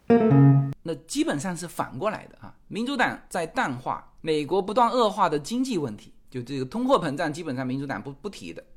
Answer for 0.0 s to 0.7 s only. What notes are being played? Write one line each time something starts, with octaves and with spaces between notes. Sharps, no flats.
A#3
A3
C#3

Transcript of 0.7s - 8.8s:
那基本上是反过来的啊，民主党在淡化美国不断恶化的经济问题，就这个通货膨胀，基本上民主党不不提的，